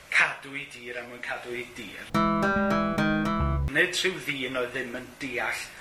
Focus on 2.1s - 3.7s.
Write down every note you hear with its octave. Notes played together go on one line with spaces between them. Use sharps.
E3 G#3
G3
G#3
E3
D#3 G#3
E3
C#2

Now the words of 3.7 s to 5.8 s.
Nid rhyw ddyn oedd ddim yn deall